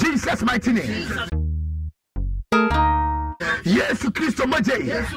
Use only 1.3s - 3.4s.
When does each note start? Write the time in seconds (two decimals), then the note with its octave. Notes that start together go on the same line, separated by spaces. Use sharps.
1.32 D#2
2.16 F#1
2.52 A3 G#4 A#4 A5
2.70 D2 A#3 D#4